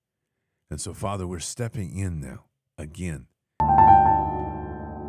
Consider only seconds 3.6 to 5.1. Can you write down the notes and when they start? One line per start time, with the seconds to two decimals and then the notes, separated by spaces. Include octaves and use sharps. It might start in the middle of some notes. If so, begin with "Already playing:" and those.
Already playing: D2 A5
3.68 G5
3.78 A5
3.87 G5
4.05 A5